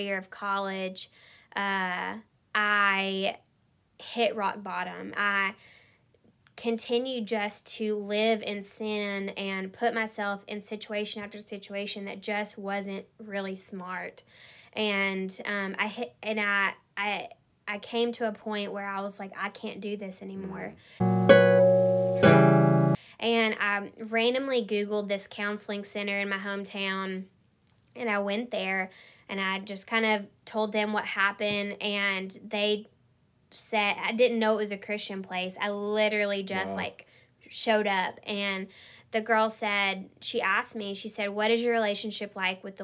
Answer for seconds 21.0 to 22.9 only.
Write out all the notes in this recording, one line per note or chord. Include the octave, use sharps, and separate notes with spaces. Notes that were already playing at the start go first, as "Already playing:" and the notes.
Already playing: A#2 F#3
B4 C#5
C#3 E3 G3 B4 C#5